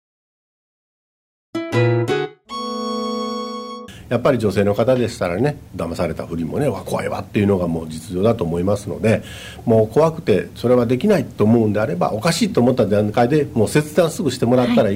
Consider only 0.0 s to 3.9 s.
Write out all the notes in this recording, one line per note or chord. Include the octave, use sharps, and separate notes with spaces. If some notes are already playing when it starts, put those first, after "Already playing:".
E4
A#2 E4 F4 B4
D3 F#4 G#4
A3 B3 C#6